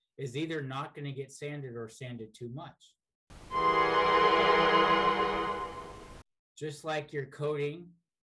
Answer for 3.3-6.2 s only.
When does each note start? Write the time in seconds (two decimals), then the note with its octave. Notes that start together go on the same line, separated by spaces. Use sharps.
3.53 E3 G3 G#4 A#4 F#5 C6